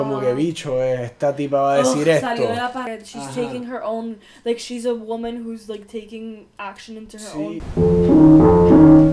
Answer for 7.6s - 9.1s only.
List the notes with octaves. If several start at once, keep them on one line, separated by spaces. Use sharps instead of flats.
F2
D#3 C#4
F2
D#3 C#4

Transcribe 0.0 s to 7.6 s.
como que bicho, eh, esta tipa va a decir Ugh, esto. Salió de la pared. She's Ajá. taking her own, like she's a woman who's like taking action into her Sí, own